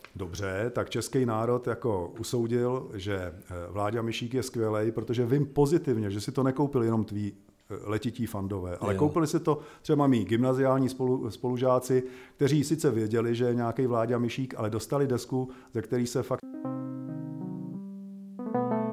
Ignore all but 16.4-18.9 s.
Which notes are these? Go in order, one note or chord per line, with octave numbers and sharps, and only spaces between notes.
C4
D#4
C3 C4
D#3 D#4
F#3
G3
B3
A3
B2 B3
A3 A4